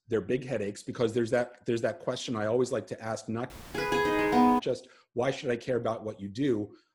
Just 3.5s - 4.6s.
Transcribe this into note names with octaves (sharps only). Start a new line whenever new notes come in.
G#4 B4
G#4
D#4
G#3
B3